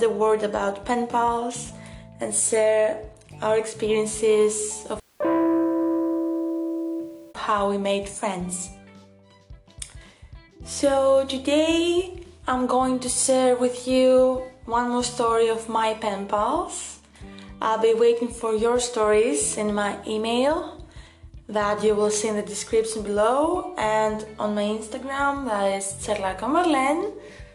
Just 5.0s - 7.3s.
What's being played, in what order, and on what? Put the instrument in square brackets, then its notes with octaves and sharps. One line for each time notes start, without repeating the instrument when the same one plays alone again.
[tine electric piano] E4 C5 D5